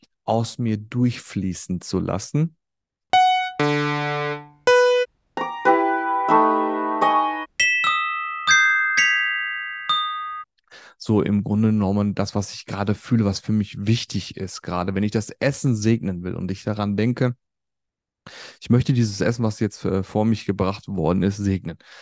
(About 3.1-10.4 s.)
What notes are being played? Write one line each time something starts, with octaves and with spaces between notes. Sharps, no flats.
F#5
D3
B4
A#5 D6
E4 G4 B4
A3 D#4 E5
C#5 D#5 G#5
B6 E7 G7
D#6 E6
D#6 G6 G#6 C7
G#6 B6 C#7 F7
D#6